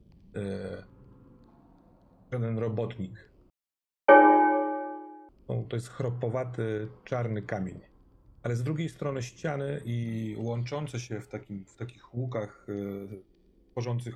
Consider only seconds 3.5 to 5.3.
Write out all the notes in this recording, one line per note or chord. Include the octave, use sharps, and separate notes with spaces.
D#4 F4 G#4 C#5 G5 G#5